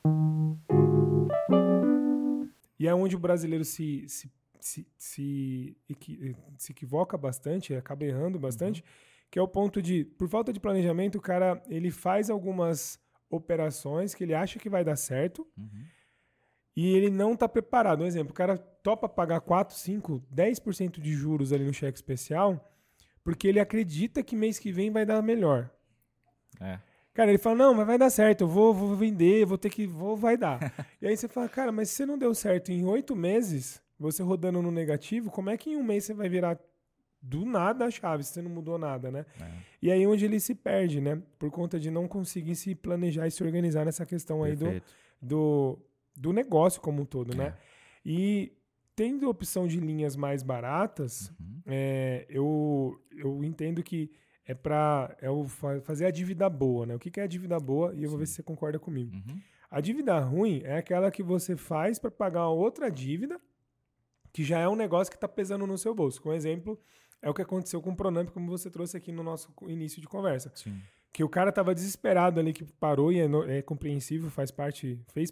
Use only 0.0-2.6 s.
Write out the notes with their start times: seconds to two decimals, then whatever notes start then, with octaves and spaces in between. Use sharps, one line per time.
0.05 D#3
0.70 G#2 D3 G#3 F4 F#4 G#4
1.30 D5 E5
1.49 F#3 C4 G#4 D5
1.82 B3 D4